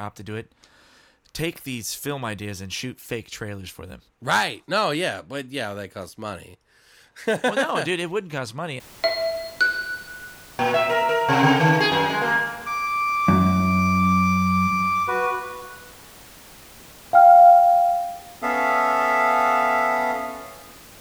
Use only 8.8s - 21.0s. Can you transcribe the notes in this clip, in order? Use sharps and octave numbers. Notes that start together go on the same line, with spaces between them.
E5
F#6
A#2
E5
A#4
A#4
C3
C#3
D#3
G#4
F#2
G#3
A#3
D6
F#2
F#4 B4
F5 G5 F6
B3 C#4 A4 E5 F5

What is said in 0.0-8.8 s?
opt to do it. Take these film ideas and shoot fake trailers for them. Right. No, yeah, but yeah, that costs money. Well, no, dude, it wouldn't cost money.